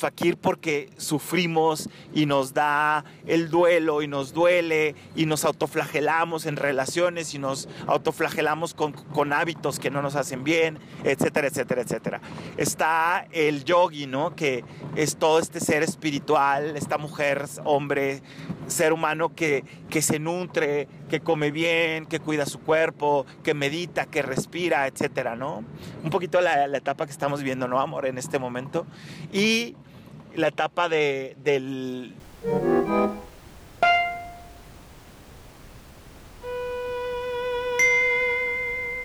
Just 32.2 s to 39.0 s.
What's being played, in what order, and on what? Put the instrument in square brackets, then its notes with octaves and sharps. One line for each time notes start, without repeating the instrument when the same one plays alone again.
[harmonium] D3 F#3 G3 A#4
E3 B3 F4 G4 C#5
G3 G#3 B3 E4 G#4 G5
[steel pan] F5
[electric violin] B4
[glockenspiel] C7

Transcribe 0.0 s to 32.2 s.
fakir porque sufrimos y nos da el duelo y nos duele y nos autoflagelamos en relaciones y nos autoflagelamos con, con hábitos que no nos hacen bien, etcétera, etcétera, etcétera. Está el yogi, ¿no? Que es todo este ser espiritual, esta mujer, hombre, ser humano que, que se nutre, que come bien, que cuida su cuerpo, que medita, que respira, etcétera, ¿no? Un poquito la, la etapa que estamos viendo, ¿no, amor? En este momento. Y la etapa de, del,